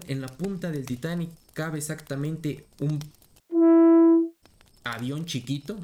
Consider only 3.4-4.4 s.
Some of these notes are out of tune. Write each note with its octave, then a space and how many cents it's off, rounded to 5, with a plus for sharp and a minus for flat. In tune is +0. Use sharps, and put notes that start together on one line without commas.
E4 +10